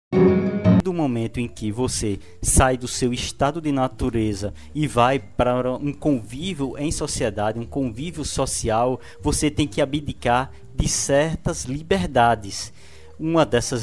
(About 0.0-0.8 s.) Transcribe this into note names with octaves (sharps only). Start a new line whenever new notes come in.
F2 C#3 E3 G3 C4 F#4
G#3
G#3
F#2 A2 F3 A4 D#5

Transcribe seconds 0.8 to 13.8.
do momento em que você sai do seu estado de natureza e vai para um convívio em sociedade, um convívio social, você tem que abdicar de certas liberdades. Uma dessas